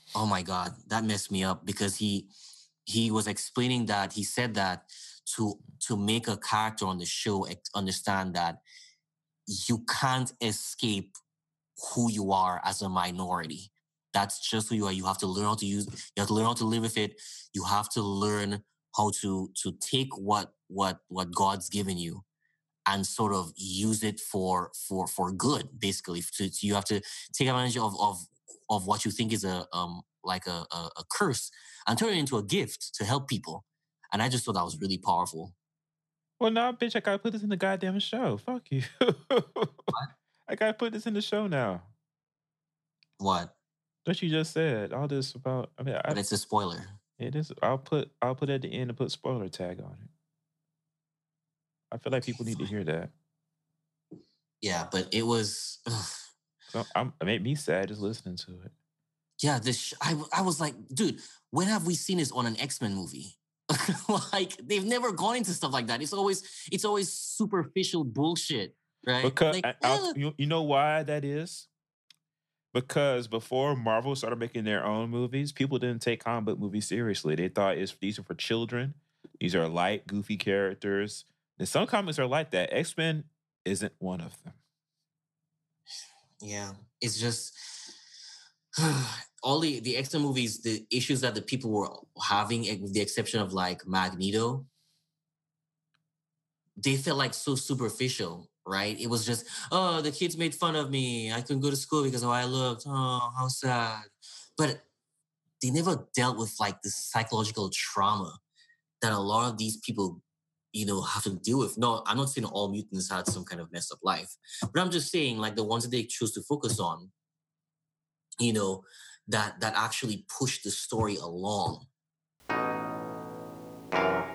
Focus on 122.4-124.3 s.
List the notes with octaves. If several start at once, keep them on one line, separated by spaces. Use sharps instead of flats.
A1 B2 D#4
F#2 C3 E3 A#4 F5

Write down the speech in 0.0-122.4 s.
oh my god, that messed me up because he he was explaining that he said that to to make a character on the show understand that you can't escape who you are as a minority. That's just who you are. You have to learn how to use. You have to learn how to live with it. You have to learn how to to take what what what God's given you and sort of use it for for for good. Basically, so, you have to take advantage of of of what you think is a um like a, a a curse and turn it into a gift to help people. And I just thought that was really powerful. Well, now bitch, I gotta put this in the goddamn show. Fuck you. I gotta put this in the show now. What? What you just said, all this about. I mean, But I, it's a spoiler. it is. I'll put. I'll put at the end and put spoiler tag on it. I feel like people need to hear that. Yeah, but it was. So I'm, it made me sad just listening to it. yeah, this. Sh- I I was like, dude, when have we seen this on an X Men movie? like they've never gone into stuff like that. It's always it's always superficial bullshit. right? Because Like, I- you, you know why that is? Because before Marvel started making their own movies, people didn't take comic book movies seriously. They thought it's these are for children. These are light, goofy characters. And some comics are like that. X Men isn't one of them. yeah, it's just all the the X Men movies. The issues that the people were having, eh, with the exception of like Magneto, they felt like so superficial, right? It was just, oh, the kids made fun of me. I couldn't go to school because of how I looked. Oh, how sad. But they never dealt with like the psychological trauma that a lot of these people, you know, have to deal with. No, I'm not saying all mutants had some kind of messed up life, but I'm just saying like the ones that they choose to focus on, you know, that that actually push the story along